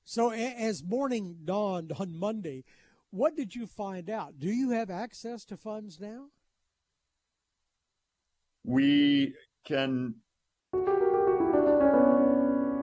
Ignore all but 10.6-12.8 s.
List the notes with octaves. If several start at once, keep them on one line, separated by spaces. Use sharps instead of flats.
F#4
G4
A#4
G4
F#4
E4
D4
D4
C#4
B3